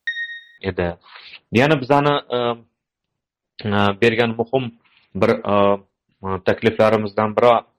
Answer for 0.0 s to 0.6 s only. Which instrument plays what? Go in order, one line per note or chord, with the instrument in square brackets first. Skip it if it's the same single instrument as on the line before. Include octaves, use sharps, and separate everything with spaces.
[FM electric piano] A#6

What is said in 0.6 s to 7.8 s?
edi. Yana bizani e, e, bergan muhim bir e, takliflarimizdan biri